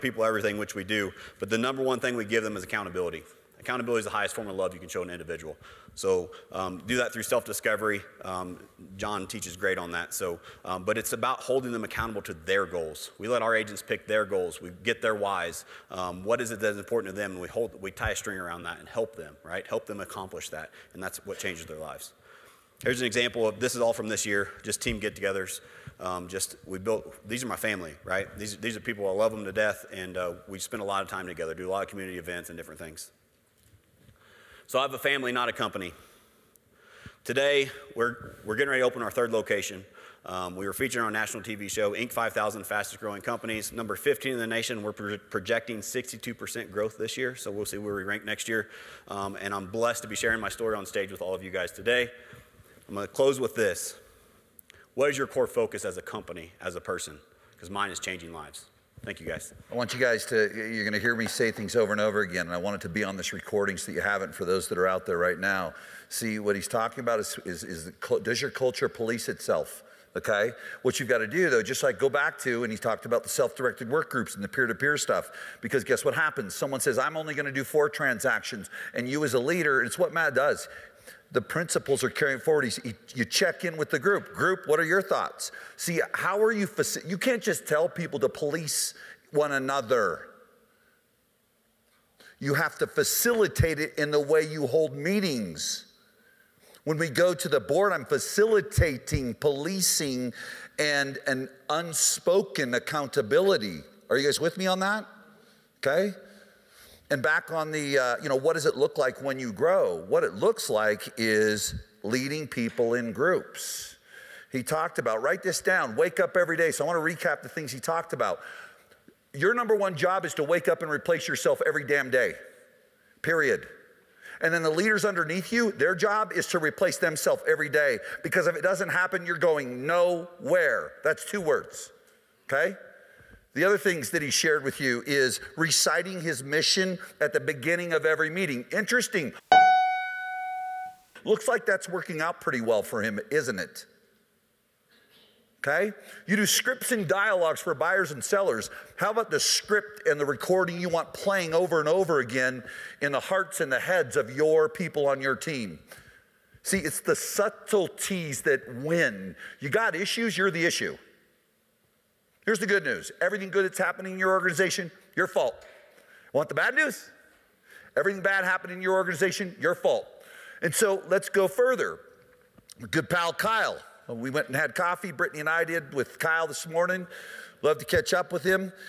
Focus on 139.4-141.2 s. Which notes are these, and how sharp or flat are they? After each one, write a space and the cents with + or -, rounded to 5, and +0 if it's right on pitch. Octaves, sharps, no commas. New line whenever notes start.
F#5 +10